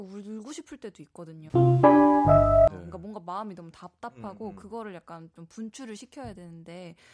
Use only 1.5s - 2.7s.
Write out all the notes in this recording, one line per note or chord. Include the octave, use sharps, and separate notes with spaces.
C3 F4
D4 G4 D5 G#5 B5
G1 D3 D#5 E5